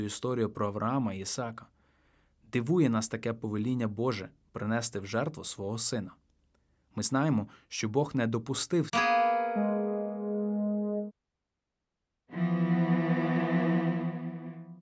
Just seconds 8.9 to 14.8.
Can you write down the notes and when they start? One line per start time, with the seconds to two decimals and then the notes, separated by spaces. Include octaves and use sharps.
8.93 A#3 B3 G#4
9.55 G#3
12.31 E3 F3 B3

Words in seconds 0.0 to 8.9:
історію про Авраама і Ісака. Дивує нас таке повеління Боже принести в жертву свого сина. Ми знаємо, що Бог не допустив